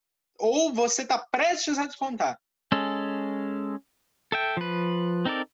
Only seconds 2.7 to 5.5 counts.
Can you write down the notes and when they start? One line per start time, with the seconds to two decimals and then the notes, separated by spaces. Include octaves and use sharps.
2.72 G#3 C#4 A4
4.32 A4 E5 G5
4.57 F3 B4
5.25 C4 D#4 A4 A#4 D5